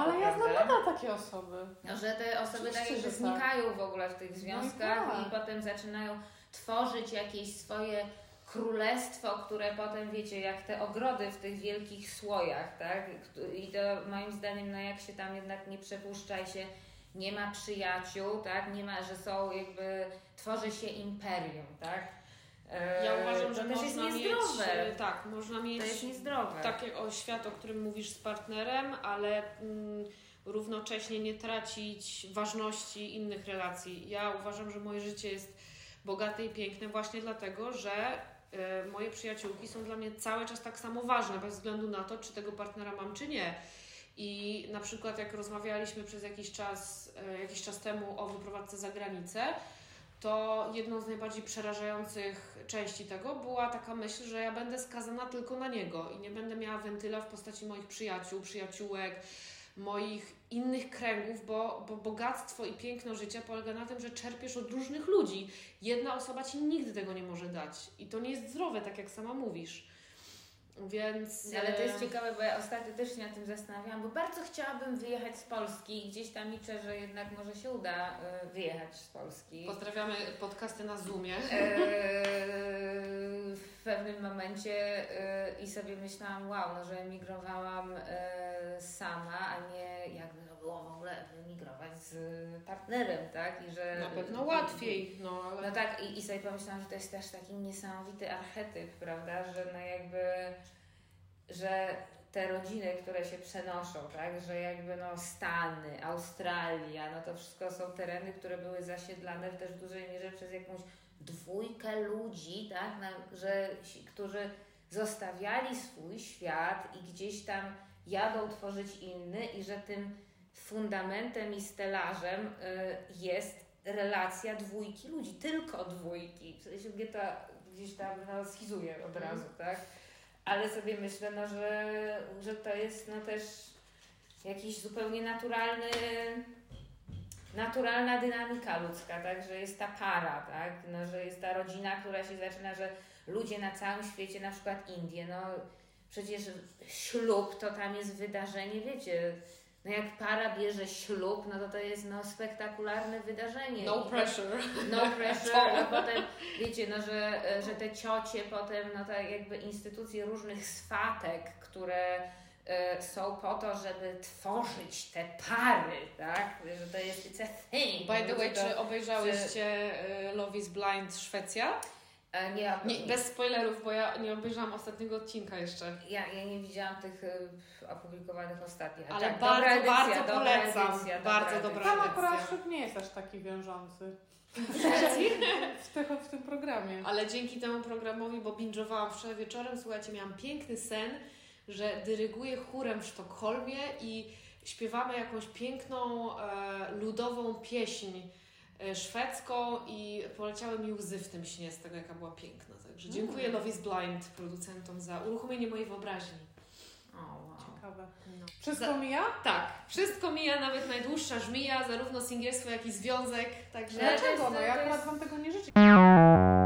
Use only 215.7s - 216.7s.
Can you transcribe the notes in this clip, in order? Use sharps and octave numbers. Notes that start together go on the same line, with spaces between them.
G#3
F#3
E3
F#2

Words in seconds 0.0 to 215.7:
No ale ja znam nadal takie osoby. No, że te osoby Oczywiście, tak jakby że tak. znikają w ogóle w tych związkach tak. i potem zaczynają tworzyć jakieś swoje królestwo, które potem wiecie, jak te ogrody w tych wielkich słojach, tak? I to moim zdaniem, no jak się tam jednak nie przepuszcza i się nie ma przyjaciół, tak? Nie ma, że są jakby, tworzy się imperium, tak? E, Ja uważam, to że też jest można mieć, niezdrowe. e, tak, można mieć To jest niezdrowe. takie o świat, o którym mówisz z partnerem, ale mm, równocześnie nie tracić ważności innych relacji. Ja uważam, że moje życie jest bogate i piękne właśnie dlatego, że e, moje przyjaciółki są dla mnie cały czas tak samo ważne, bez względu na to, czy tego partnera mam, czy nie. I na przykład jak rozmawialiśmy przez jakiś czas, e, jakiś czas temu o wyprowadzce za granicę, to jedną z najbardziej przerażających części tego była taka myśl, że ja będę skazana tylko na niego i nie będę miała wentyla w postaci moich przyjaciół, przyjaciółek, moich innych kręgów, bo, bo bogactwo i piękno życia polega na tym, że czerpiesz od różnych ludzi. Jedna osoba ci nigdy tego nie może dać i to nie jest zdrowe, tak jak sama mówisz. Więc. Ale to jest e, ciekawe, bo ja ostatnio też się nad tym zastanawiałam, bo bardzo chciałabym wyjechać z Polski i gdzieś tam liczę, że jednak może się uda e, wyjechać z Polski. Pozdrawiamy podcasty na Zoomie. Eee, w pewnym momencie e, i sobie myślałam, wow, no, że emigrowałam e, sama, a nie jakby to było w ogóle emigrować z partnerem, tak? I że, Na pewno łatwiej, no ale. No tak, i, i sobie pomyślałam, że to jest też taki niesamowity archetyp, prawda, że no jakby, że te rodziny, które się przenoszą, tak, że jakby no Stany, Australia, no to wszystko są tereny, które były zasiedlane w też dużej mierze przez jakąś dwójkę ludzi, tak, na, że, którzy zostawiali swój świat i gdzieś tam jadą tworzyć inny i że tym fundamentem i stelażem y, jest relacja dwójki ludzi, tylko dwójki. W sensie mnie to gdzieś tam no, schizuje od razu, tak? Ale sobie myślę, no, że, że to jest no, też jakiś zupełnie naturalny, naturalna dynamika ludzka, tak? Że jest ta para, tak? No, że jest ta rodzina, która się zaczyna, że ludzie na całym świecie, na przykład Indie, no przecież ślub to tam jest wydarzenie, wiecie, no jak para bierze ślub, no to to jest no spektakularne wydarzenie. No pressure. no pressure, a potem wiecie, no, że, że te ciocie potem, no tak jakby instytucje różnych swatek, które e, są po to, żeby tworzyć te pary, tak? Że to jest it's a thing. By the way, To- czy obejrzałyście e, Love is Blind Szwecja? E, Nie, Nie, bez spoilerów, bo ja nie obejrzałam ostatniego odcinka jeszcze. ja, ja nie widziałam tych e, opublikowanych ostatnio. Ale Tak, bardzo, dobra edycja, bardzo dobra polecam. Edycja, Bardzo edycja. dobra. Tam akurat ślub nie jest aż taki wiążący W Szwecji? w, tym programie. Ale dzięki temu programowi, bo binge'owałam wczoraj wieczorem, słuchajcie, miałam piękny sen, że dyryguję chórem w Sztokholmie i śpiewamy jakąś piękną, e, ludową pieśń szwedzką i poleciały mi łzy w tym śnie z tego, jaka była piękna. Także dziękuję Love is Blind producentom za uruchomienie mojej wyobraźni. O, wow. Ciekawe. No. Wszystko Za- mija? Tak, wszystko mija, nawet najdłuższa żmija, zarówno singielstwo, jak i związek, także... Dlaczego? jest- No ja akurat jest- Wam tego nie życzę.